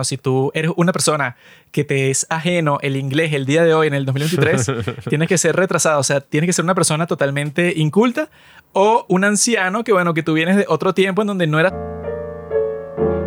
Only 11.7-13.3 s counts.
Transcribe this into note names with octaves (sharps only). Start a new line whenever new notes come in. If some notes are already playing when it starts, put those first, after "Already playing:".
Already playing: E2 E3 A3 D5 F5
A#4 D5
A4 C#5
E2 E3 G3 C#4 F4 A4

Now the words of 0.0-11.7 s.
si tú eres una persona que te es ajeno el inglés el día de hoy, en el 2023, tienes que ser retrasado, o sea, tienes que ser una persona totalmente inculta o un anciano que bueno, que tú vienes de otro tiempo en donde no era